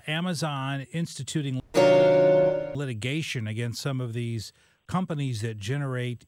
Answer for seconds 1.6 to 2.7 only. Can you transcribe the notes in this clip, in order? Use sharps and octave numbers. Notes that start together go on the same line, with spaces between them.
C3 D#3 F#3 D4 F4 C#5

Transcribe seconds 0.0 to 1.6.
Amazon instituting